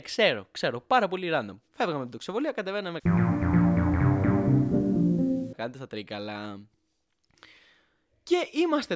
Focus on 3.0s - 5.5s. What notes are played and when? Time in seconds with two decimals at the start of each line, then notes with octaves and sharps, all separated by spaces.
3.05 G2 F3
3.17 A#2
3.30 D4
3.42 F2
3.53 A#2 F3
3.77 F2 D4
3.93 F2
4.00 G2 C3
4.24 A#2 A#3 D4
4.27 G3
4.47 C3
4.71 G3 A#3 D4
4.95 F3
5.19 C4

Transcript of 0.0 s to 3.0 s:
ξέρω, ξέρω, πάρα πολύ random. Φεύγαμε από το ξεβολία, κατεβαίναμε